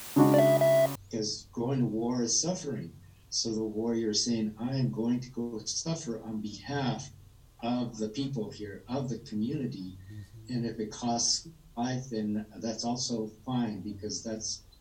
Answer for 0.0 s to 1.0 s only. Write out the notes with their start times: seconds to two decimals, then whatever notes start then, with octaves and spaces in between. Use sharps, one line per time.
0.16 C#3 G#3 D4 F#4
0.34 D5
0.38 E5
0.61 E5